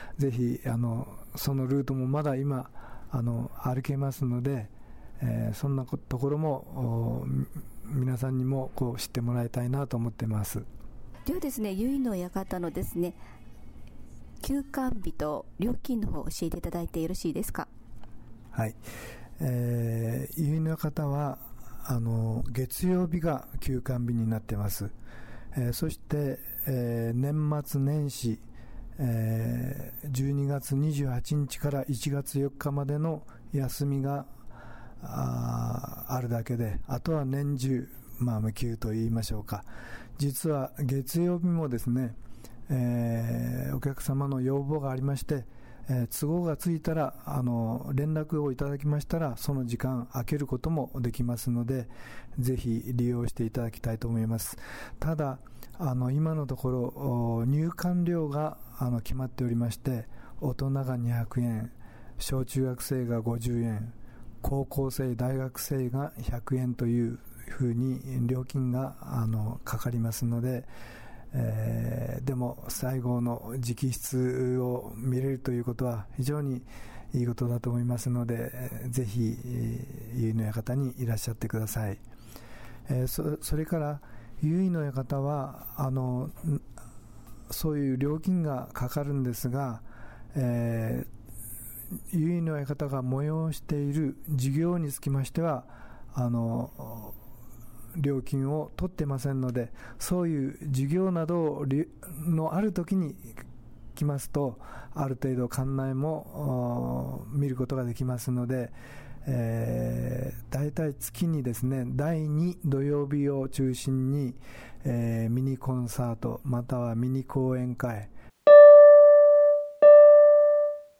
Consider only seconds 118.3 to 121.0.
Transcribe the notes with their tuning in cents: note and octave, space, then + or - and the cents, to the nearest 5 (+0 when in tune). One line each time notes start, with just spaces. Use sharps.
D5 -5
D5 +5